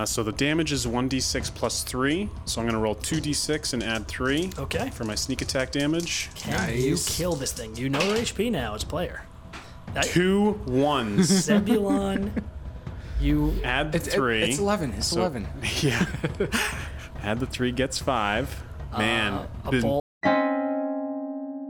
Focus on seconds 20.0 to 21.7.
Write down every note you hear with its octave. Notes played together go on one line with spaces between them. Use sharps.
C4 C#4 D#5 B6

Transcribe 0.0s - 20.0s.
so the damage is 1d6 plus 3. So I'm going to roll 2d6 and add 3 Okay. for my sneak attack damage. Can you Nice. kill this thing? You know your HP now as a player. That, Two ones. Zebulon, you add the it's, it- 3. it's 11. It's So- 11. Yeah. Add the 3 gets 5. Man, Uh, bolt-